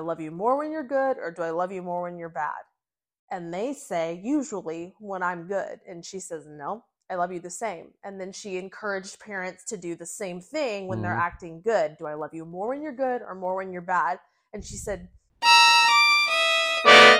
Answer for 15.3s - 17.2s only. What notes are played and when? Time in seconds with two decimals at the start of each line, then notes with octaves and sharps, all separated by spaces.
15.44 A#5 E6
15.91 D6
16.29 E5 D#6
16.87 A3 B3 D5 D#5 F5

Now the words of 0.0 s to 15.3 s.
love you more when you're good or do i love you more when you're bad? And they say usually when i'm good. And she says no i love you the same. And then she encouraged parents to do the same thing when they're Mhm. acting good. Do i love you more when you're good or more when you're bad? And she said